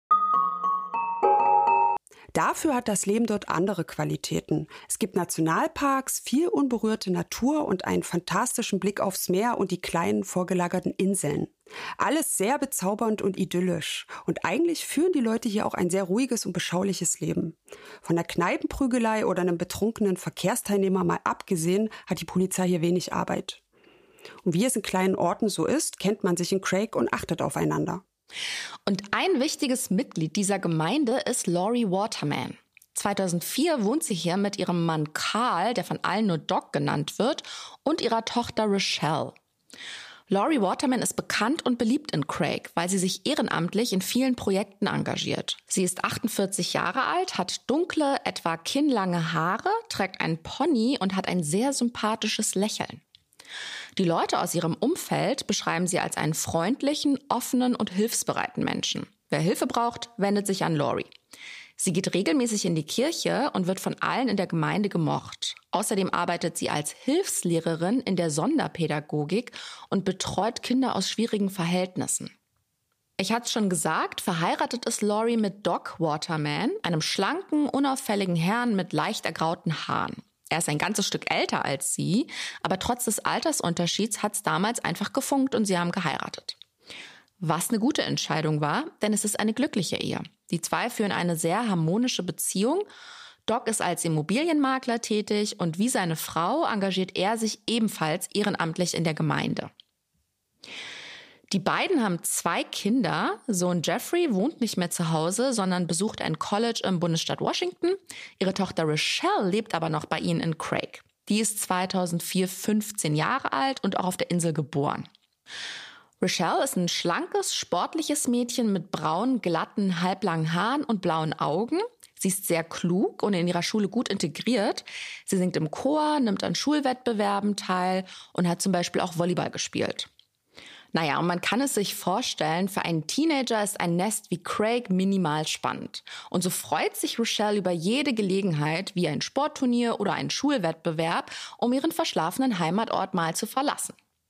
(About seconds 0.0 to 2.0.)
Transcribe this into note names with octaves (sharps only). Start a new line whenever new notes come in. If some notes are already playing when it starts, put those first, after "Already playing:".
D#6
C#6
C#6
A#5
G4 A#4 C#5 G#5
A#5
G#5
A#5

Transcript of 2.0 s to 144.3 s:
Dafür hat das Leben dort andere Qualitäten. Es gibt Nationalparks, viel unberührte Natur und einen fantastischen Blick aufs Meer und die kleinen vorgelagerten Inseln. Alles sehr bezaubernd und idyllisch. Und eigentlich führen die Leute hier auch ein sehr ruhiges und beschauliches Leben. Von der Kneipenprügelei oder einem betrunkenen Verkehrsteilnehmer mal abgesehen, hat die Polizei hier wenig Arbeit. Und wie es in kleinen Orten so ist, kennt man sich in Craig und achtet aufeinander. Und ein wichtiges Mitglied dieser Gemeinde ist Laurie Waterman. 2004 wohnt sie hier mit ihrem Mann Carl, der von allen nur Doc genannt wird, und ihrer Tochter Rochelle. Laurie Waterman ist bekannt und beliebt in Craig, weil sie sich ehrenamtlich in vielen Projekten engagiert. Sie ist 48 Jahre alt, hat dunkle, etwa kinnlange Haare, trägt einen Pony und hat ein sehr sympathisches Lächeln. Die Leute aus ihrem Umfeld beschreiben sie als einen freundlichen, offenen und hilfsbereiten Menschen. Wer Hilfe braucht, wendet sich an Lori. Sie geht regelmäßig in die Kirche und wird von allen in der Gemeinde gemocht. Außerdem arbeitet sie als Hilfslehrerin in der Sonderpädagogik und betreut Kinder aus schwierigen Verhältnissen. Ich hatte es schon gesagt, verheiratet ist Lori mit Doc Waterman, einem schlanken, unauffälligen Herrn mit leicht ergrauten Haaren. Er ist ein ganzes Stück älter als sie, aber trotz des Altersunterschieds hat es damals einfach gefunkt und sie haben geheiratet. Was eine gute Entscheidung war, denn es ist eine glückliche Ehe. Die zwei führen eine sehr harmonische Beziehung. Doc ist als Immobilienmakler tätig und wie seine Frau engagiert er sich ebenfalls ehrenamtlich in der Gemeinde. Die beiden haben zwei Kinder. Sohn Jeffrey wohnt nicht mehr zu Hause, sondern besucht ein College im Bundesstaat Washington. Ihre Tochter Rochelle lebt aber noch bei ihnen in Craig. Die ist 2004 15 Jahre alt und auch auf der Insel geboren. Rochelle ist ein schlankes, sportliches Mädchen mit braunen, glatten, halblangen Haaren und blauen Augen. Sie ist sehr klug und in ihrer Schule gut integriert. Sie singt im Chor, nimmt an Schulwettbewerben teil und hat zum Beispiel auch Volleyball gespielt. Naja, und man kann es sich vorstellen, für einen Teenager ist ein Nest wie Craig minimal spannend. Und so freut sich Rochelle über jede Gelegenheit, wie ein Sportturnier oder ein Schulwettbewerb, um ihren verschlafenen Heimatort mal zu verlassen.